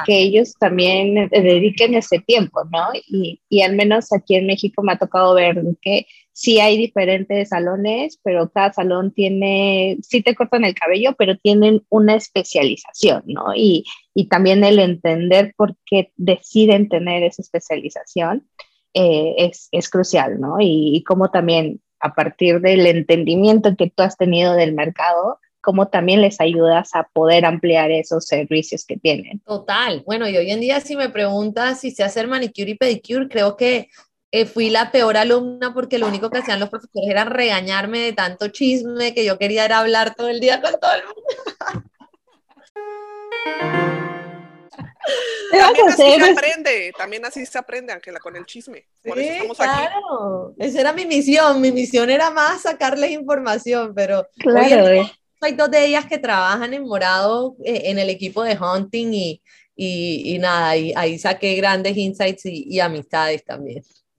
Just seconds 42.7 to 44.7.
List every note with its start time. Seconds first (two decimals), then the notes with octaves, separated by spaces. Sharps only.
42.76 G#4
43.32 A#4
43.46 D#4
43.59 D#3 F4
43.73 F3 F4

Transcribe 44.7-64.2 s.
También así se aprende, también así se aprende, Ángela, con el chisme. Por eso estamos claro. aquí. Esa era mi misión, mi misión era más sacarles información, pero claro, eh hay dos de ellas que trabajan en morado eh, en el equipo de hunting y, y, nada, y ahí saqué grandes insights y, amistades también.